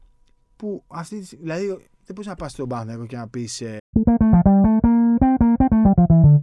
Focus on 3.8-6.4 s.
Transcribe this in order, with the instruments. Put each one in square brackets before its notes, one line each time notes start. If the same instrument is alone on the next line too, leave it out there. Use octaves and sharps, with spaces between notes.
[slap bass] A3
A#3
A3
F3
G3
A3
A#3
C4
A#3
C4
A3
G3
F3
E3
D3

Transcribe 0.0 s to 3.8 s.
που αυτή. τη- Δηλαδή, δεν μπορείς να πας στον Πάνθεκο και να πεις